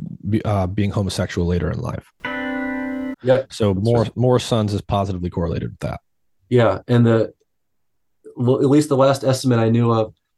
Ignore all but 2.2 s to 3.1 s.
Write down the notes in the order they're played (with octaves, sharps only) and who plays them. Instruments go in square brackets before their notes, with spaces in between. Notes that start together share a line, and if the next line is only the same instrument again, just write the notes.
[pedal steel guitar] C4 D4 B4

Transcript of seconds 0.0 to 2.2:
be, uh, being homosexual later in life.